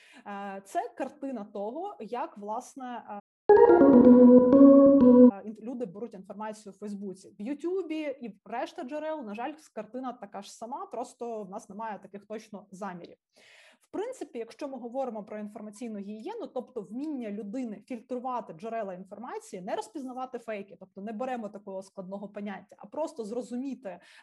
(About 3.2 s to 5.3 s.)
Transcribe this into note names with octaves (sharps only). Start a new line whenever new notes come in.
G#4
A#4
F4
C#4
B3
B3
C#4
B3